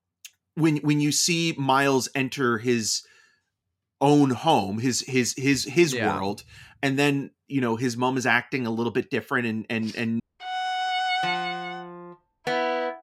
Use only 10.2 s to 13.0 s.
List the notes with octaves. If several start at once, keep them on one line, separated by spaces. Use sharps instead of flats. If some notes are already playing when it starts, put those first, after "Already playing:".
F#5
F3
B3 E4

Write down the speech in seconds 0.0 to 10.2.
when when you see Miles enter his own home, his his his his Yeah. world and then you know his mom is acting a little bit different and and and